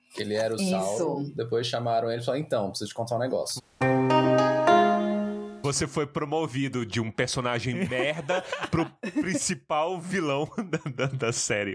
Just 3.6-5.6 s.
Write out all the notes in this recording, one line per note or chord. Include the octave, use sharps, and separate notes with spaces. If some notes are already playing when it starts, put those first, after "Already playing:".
C3 C4
D#4
D#4
G#4
G#3 F4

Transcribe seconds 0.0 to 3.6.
que ele era o Isso. Sauron. Depois chamaram ele e falaram: então, preciso te contar um negócio.